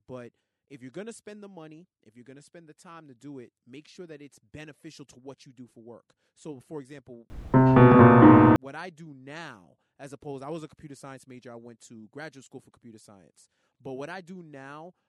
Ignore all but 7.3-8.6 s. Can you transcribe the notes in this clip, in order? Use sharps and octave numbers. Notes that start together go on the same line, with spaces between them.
C3
B2
B2
A#2
G#2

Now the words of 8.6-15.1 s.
what I do now, as opposed, I was a computer science major. I went to graduate school for computer science, but what I do now,